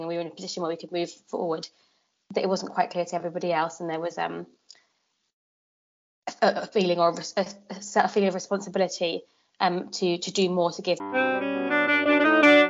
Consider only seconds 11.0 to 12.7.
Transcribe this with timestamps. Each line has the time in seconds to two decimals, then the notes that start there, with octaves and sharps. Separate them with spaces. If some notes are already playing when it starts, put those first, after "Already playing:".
Already playing: G2
11.12 B2 C4
11.31 G3
11.41 C#4
11.50 B2
11.68 F#3 D4
11.87 F#2 D4
12.06 F#2 D4
12.19 D4
12.24 A2 D#4
12.43 F#3 D4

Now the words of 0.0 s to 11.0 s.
and we were in a position where we could move forward, that it wasn't quite clear to everybody else. And there was um, a, a feeling or a, a, feeling of responsibility um, to to do more, to give